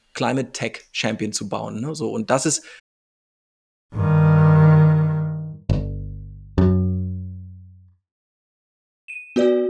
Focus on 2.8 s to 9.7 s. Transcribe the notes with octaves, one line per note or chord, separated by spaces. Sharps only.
G2 D#3
G1
F#2
D#7 E7
B3 F#4 B4 D5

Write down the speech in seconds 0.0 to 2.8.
Climate Tech Champion zu bauen. Ne? So, und das ist